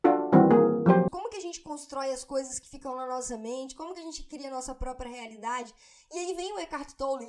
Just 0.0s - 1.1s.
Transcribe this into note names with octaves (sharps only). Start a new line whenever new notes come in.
D4 F4 F#4 A4
D#3 E3 G3 C4 F#4
A#3 G#4
F3 F#3 G4 C5